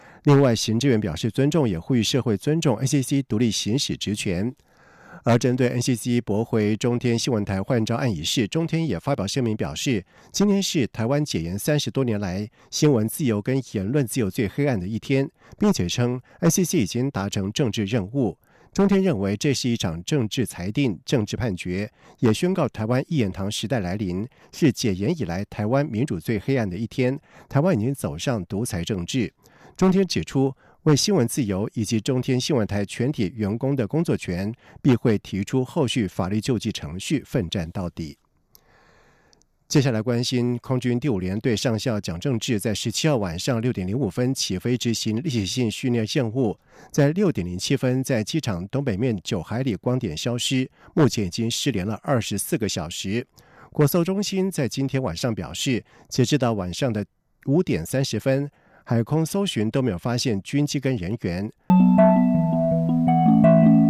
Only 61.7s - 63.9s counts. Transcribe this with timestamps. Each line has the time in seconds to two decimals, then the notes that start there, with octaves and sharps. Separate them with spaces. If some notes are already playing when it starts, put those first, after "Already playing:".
Already playing: F#3 A5
61.80 B3
61.98 F#3 E5
62.16 B3
62.35 E3
62.53 B3
62.71 E3
62.89 B3
63.07 E3 F#5
63.26 A3 C#4
63.43 E3 E5
63.62 A3 C#4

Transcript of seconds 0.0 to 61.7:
另外，行政院表示尊重，也呼吁社会尊重 NCC 独立行使职权。而针对 NCC 驳回中天新闻台换照案一事，中天也发表声明表示，今天是台湾解严三十多年来新闻自由跟言论自由最黑暗的一天，并且称 NCC 已经达成政治任务。中天认为这是一场政治裁定、政治判决，也宣告台湾一言堂时代来临，是解严以来台湾民主最黑暗的一天。台湾已经走上独裁政治。中天指出，为新闻自由以及中天新闻台全体员工的工作权，必会提出后续法律救济程序，奋战到底。接下来关心空军第五联队上校蒋正志在十七号晚上六点零五分起飞执行例行性训练任务，在六点零七分在机场东北面九海里光点消失，目前已经失联了二十四个小时。国搜中心在今天晚上表示，截至到晚上的五点三十分，海空搜寻都没有发现军机跟人员。